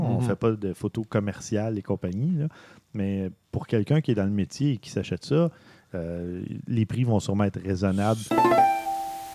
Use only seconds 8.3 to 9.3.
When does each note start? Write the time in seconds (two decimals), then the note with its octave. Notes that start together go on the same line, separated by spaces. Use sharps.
8.31 E4
8.38 A5
8.44 F4
8.51 E5
8.58 G5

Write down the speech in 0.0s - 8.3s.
On ne Mhm. fait pas de photos commerciales et compagnie. là. Mais pour quelqu'un qui est dans le métier et qui s'achète ça, euh, les prix vont sûrement être raisonnables.